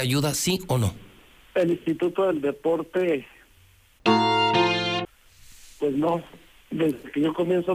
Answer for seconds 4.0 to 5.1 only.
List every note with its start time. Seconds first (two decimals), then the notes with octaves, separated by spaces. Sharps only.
4.06 A2 F#4 F5 A#5
4.55 F3 F4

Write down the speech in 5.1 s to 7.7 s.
pues no. Desde que yo comienzo